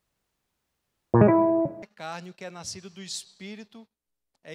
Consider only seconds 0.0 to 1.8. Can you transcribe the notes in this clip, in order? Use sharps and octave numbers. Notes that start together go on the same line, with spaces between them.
A#2
G#3
E4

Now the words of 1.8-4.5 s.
é carne, o que é nascido do espírito é